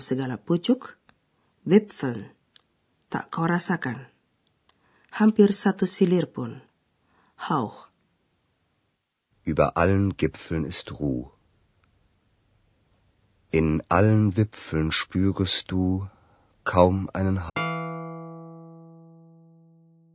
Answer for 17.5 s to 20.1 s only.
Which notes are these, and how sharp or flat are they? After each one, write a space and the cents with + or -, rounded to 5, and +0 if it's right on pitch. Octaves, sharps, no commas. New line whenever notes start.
E3 +0 F5 +5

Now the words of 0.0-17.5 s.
segala pucuk, Wipfeln tak kau rasakan. Hampir satu silir pun. Hauch. Über allen Gipfeln ist Ruh. In allen Wipfeln spürest du kaum einen